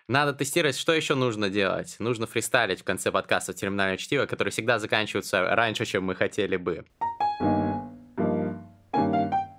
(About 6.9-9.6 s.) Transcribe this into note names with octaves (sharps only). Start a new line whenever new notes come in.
A#5
G#5
G1 G2 D#3 A#3 D#4
G2 F3 A#3 D#4
G2 D#3 A#3 C#4 G#5
F5
G5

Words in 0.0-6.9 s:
Надо тестировать, что еще нужно делать. Нужно фристайлить в конце подкаста терминальное чтиво, которые всегда заканчиваются раньше, чем мы хотели бы.